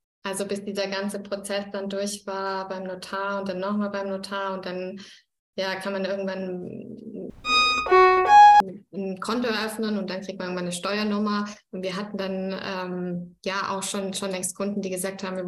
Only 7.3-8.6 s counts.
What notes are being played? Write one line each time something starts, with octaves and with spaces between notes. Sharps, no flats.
D#6
F#4
G#5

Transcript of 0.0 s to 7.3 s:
Also bis dieser ganze Prozess dann durch war beim Notar und dann nochmal beim Notar und dann ja, kann man irgendwann